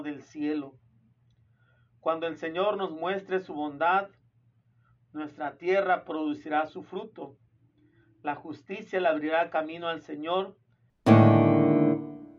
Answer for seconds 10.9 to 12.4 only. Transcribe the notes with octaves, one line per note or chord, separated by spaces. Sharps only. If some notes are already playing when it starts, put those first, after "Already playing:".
A2 D3 D#3 G#3 A#3 A4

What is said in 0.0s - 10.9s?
del cielo. Cuando el Señor nos muestre su bondad, nuestra tierra producirá su fruto. La justicia le abrirá camino al Señor